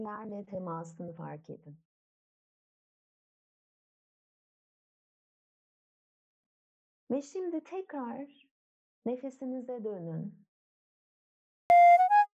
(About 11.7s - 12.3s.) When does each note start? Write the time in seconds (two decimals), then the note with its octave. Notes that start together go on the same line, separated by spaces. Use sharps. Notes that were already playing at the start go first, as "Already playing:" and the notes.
Already playing: F5
11.98 F#5
12.09 G#5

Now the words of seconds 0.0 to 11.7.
yerle temasını fark edin. Ve şimdi tekrar nefesinize dönün.